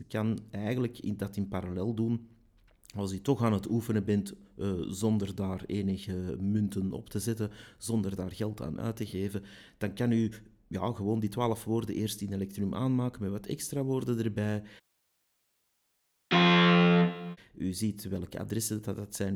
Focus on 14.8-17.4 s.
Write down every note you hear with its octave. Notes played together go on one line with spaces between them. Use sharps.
F2 F4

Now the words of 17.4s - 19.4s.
U ziet welke adressen dat, dat zijn.